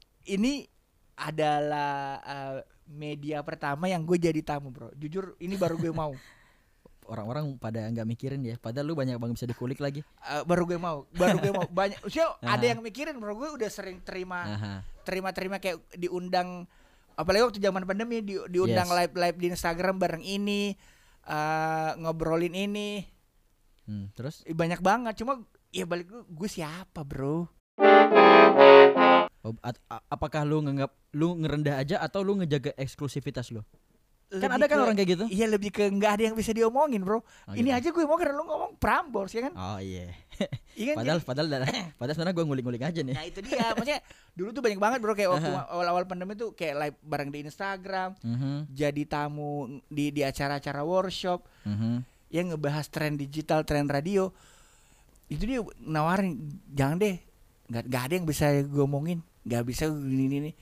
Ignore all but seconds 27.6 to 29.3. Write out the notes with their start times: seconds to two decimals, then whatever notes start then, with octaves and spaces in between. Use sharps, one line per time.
27.80 G#3 A3 D4 G4
28.12 D#2 G3 A3 C4 E4 G#4
28.56 C#3 F#3 G#3
28.96 F2 G#3 C4